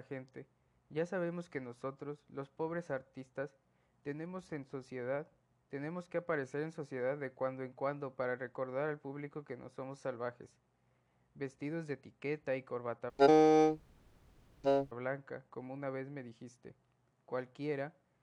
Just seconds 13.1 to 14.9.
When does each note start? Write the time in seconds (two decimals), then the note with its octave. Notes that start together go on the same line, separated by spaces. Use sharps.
13.20 C#3
13.28 D#3
14.66 C#3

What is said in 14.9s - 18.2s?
blanca, como una vez me dijiste. Cualquiera,